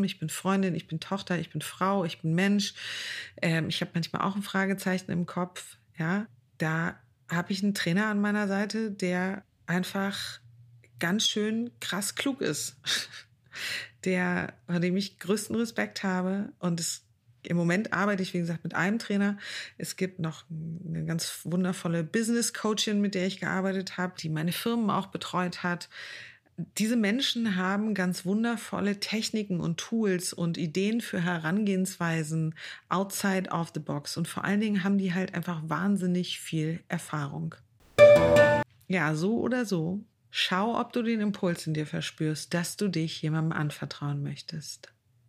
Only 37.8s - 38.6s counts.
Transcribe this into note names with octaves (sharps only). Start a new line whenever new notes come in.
D5
E2
D4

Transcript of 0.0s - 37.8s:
Ich bin Freundin, ich bin Tochter, ich bin Frau, ich bin Mensch. Ähm, ich habe manchmal auch ein Fragezeichen im Kopf. Ja, da habe ich einen Trainer an meiner Seite, der einfach ganz schön krass klug ist. der, vor dem ich größten Respekt habe und es im Moment arbeite ich, wie gesagt, mit einem Trainer. Es gibt noch eine ganz wundervolle Business Coachin, mit der ich gearbeitet habe, die meine Firmen auch betreut hat. Diese Menschen haben ganz wundervolle Techniken und Tools und Ideen für Herangehensweisen outside of the box. Und vor allen Dingen haben die halt einfach wahnsinnig viel Erfahrung.